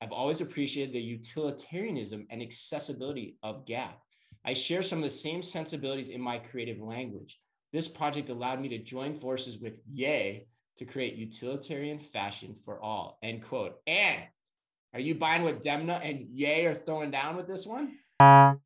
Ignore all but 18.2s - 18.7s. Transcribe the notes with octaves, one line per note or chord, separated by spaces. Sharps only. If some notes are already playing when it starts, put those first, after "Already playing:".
Already playing: C#3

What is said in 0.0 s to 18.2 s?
I've always appreciated the utilitarianism and accessibility of Gap. I share some of the same sensibilities in my creative language. This project allowed me to join forces with Yay to create utilitarian fashion for all. End quote. And are you buying what Demna and Yay are throwing down with this one?